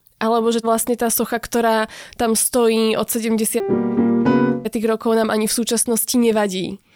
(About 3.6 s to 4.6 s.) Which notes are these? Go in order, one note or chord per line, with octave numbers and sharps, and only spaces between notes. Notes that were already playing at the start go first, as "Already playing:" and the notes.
Already playing: G4
B2 G3 A#3
A#2 G3 A#3
C#3 F#3 A#3 B3 B4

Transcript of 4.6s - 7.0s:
rokov, nám ani v súčasnosti nevadí.